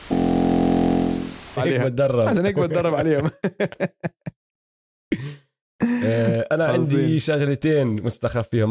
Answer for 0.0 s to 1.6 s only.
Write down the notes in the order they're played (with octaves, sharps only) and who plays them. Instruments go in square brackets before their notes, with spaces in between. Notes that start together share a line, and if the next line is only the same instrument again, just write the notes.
[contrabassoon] F1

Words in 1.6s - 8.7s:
عليها. عشان هيك بتدرب عليهم. آه، أنا. عندي شغلتين مستخف فيهم.